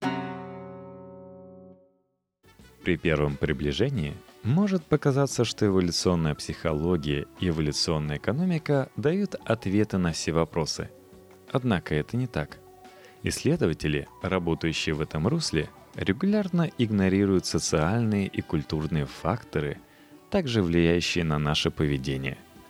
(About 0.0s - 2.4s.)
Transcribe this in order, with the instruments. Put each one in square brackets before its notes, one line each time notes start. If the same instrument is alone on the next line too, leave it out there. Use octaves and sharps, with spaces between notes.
[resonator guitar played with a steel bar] F#2 C3 F#3 F#5 A#5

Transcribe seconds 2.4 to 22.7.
при первом приближении может показаться, что эволюционная психология и эволюционная экономика дают ответы на все вопросы. Однако это не так. Исследователи, работающие в этом русле, регулярно игнорируют социальные и культурные факторы, также влияющие на наше поведение.